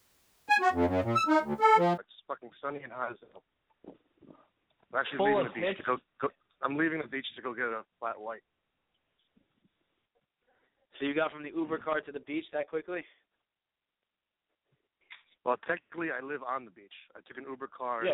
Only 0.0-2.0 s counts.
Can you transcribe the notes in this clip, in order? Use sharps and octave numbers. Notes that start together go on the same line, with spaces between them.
G#5
F#4
F2
F#2
A#2
E6
D#4
D2
A4
F3